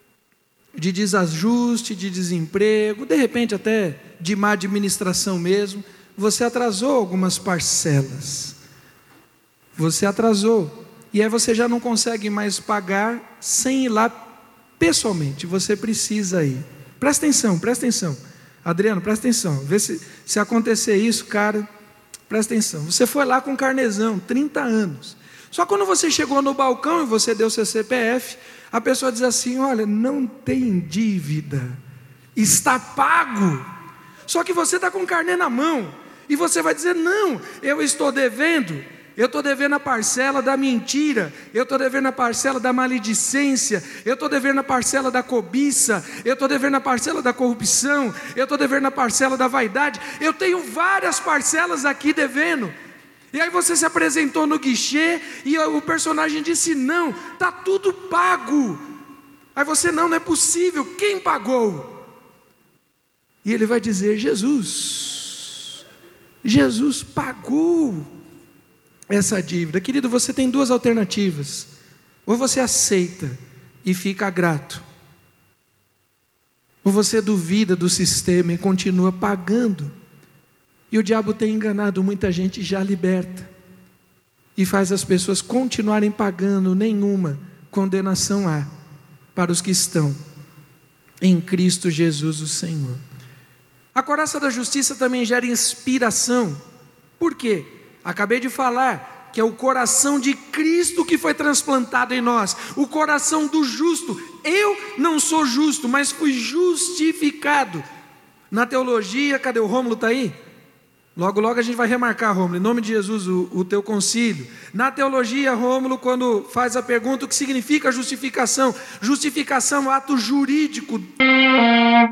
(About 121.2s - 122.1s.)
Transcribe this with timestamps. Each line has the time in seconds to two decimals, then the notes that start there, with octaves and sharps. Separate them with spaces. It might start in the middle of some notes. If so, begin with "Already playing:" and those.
Already playing: C4
121.58 A#3